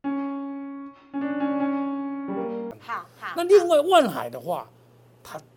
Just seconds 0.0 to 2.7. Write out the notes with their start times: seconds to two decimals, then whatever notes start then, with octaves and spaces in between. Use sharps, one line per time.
0.04 C#4
1.14 C#4
1.21 D4
1.40 C#4
1.60 C#4
2.28 G3
2.37 A#3